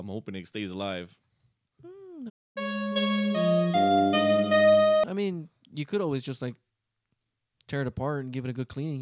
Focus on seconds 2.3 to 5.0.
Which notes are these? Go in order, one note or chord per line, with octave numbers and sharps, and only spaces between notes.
G#3 C#5
G#3 C#5
F3 D#5
G2 F5
G#2 D#5
D#5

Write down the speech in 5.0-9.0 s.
I mean, you could always just like tear it apart and give it a good cleaning.